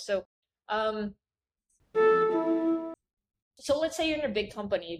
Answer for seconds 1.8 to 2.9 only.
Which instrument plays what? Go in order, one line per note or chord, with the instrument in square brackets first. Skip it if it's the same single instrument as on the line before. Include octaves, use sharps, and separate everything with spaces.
[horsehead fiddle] A4
E4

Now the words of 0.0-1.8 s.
So, um,